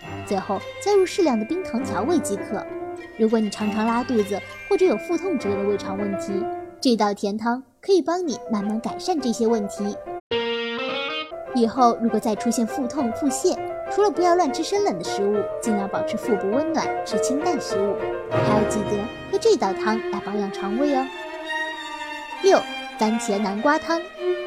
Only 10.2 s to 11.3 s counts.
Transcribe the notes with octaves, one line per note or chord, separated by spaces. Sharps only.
A#3 A#4
C4
D#4
C#4
D#4